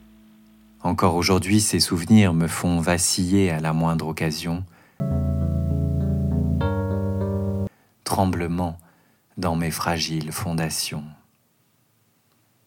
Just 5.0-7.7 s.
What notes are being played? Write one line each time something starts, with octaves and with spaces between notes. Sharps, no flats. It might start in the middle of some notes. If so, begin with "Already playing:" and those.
Already playing: C#3 E3 G3 C#5 E5
E2
E3
C#3
G3
E2
G2 A#4 C#5
G3
G3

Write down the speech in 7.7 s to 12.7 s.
tremblement dans mes fragiles fondations.